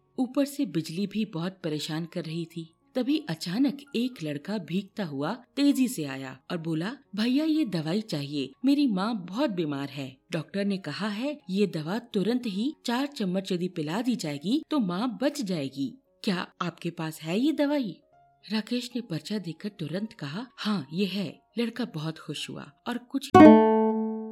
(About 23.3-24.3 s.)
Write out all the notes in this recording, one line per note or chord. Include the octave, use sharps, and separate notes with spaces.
F#4
D#4
A3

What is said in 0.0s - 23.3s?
ऊपर से बिजली भी बहुत परेशान कर रही थी। तभी अचानक एक लड़का भीगता हुआ तेज़ी से आया और बोला, भैया, ये दवाई चाहिए। मेरी माँ बहुत बीमार है। डॉक्टर ने कहा है, ये दवा तुरंत ही चार चम्मच यदि पिला दी जाएगी तो माँ बच जाएगी। क्या आपके पास है ये दवाई? राकेश ने पर्चा देखकर तुरंत कहा हाँ ये है। लड़का बहुत खुश हुआ और कुछ